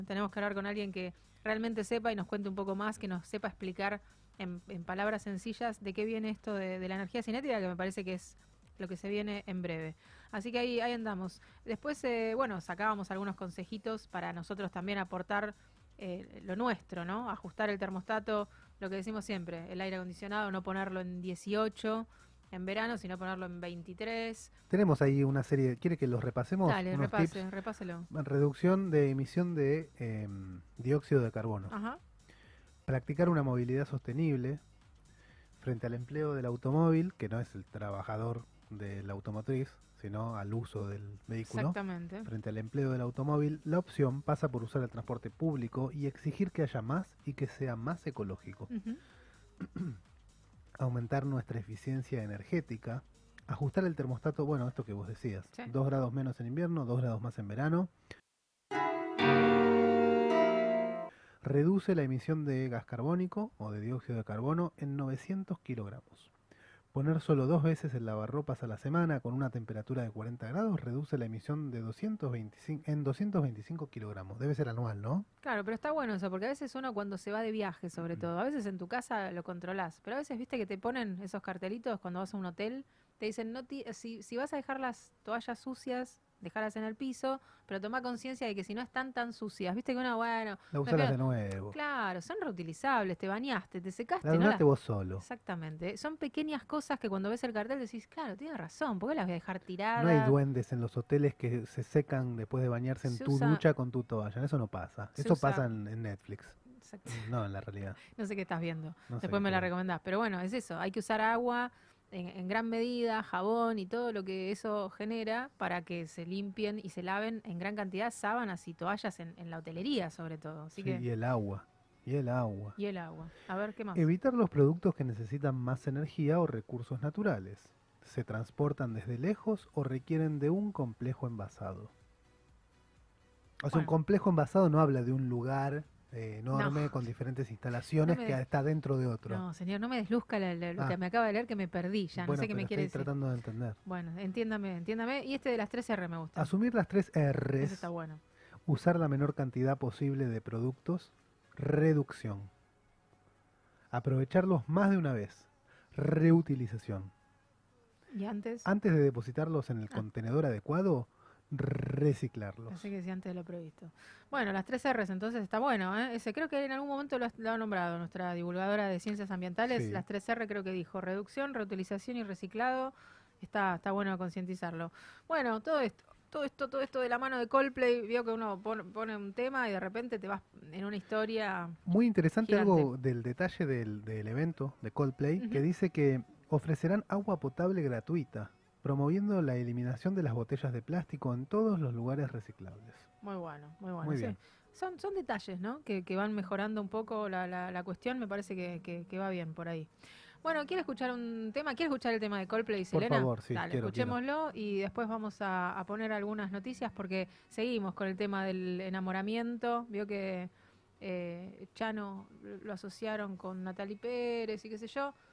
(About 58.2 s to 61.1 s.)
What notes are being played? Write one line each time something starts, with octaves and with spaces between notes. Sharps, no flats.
E4 F#4 G#4
G2 C#3 A#3 D#4 F#4 G4
F3 A3 E4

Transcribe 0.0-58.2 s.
¿eh? Tenemos que hablar con alguien que realmente sepa y nos cuente un poco más, que nos sepa explicar en, en palabras sencillas de qué viene esto de, de la energía cinética, que me parece que es lo que se viene en breve. Así que ahí, ahí andamos. Después, eh, bueno, sacábamos algunos consejitos para nosotros también aportar eh, lo nuestro, ¿no? Ajustar el termostato, lo que decimos siempre, el aire acondicionado, no ponerlo en 18 en verano, sino ponerlo en 23. Tenemos ahí una serie, ¿quiere que los repasemos? Dale, Unos repase, tips. repáselo. Reducción de emisión de em, dióxido de carbono. Ajá. Practicar una movilidad sostenible frente al empleo del automóvil, que no es el trabajador de la automotriz, sino al uso del vehículo. Frente al empleo del automóvil, la opción pasa por usar el transporte público y exigir que haya más y que sea más ecológico. Aumentar nuestra eficiencia energética. Ajustar el termostato, bueno, esto que vos decías, Sí. 2 grados menos en invierno, 2 grados más en verano.